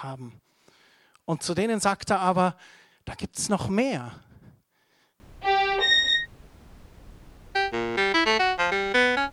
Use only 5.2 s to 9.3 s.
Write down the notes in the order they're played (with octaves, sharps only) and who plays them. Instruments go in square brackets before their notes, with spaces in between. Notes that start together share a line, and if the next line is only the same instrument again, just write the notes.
[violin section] G4
A#6
[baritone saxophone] G4
A#2
G3
E4
A3
F#4
F3
G3
B3
C#4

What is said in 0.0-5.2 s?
haben. Und zu denen sagt er aber, da gibt es noch mehr.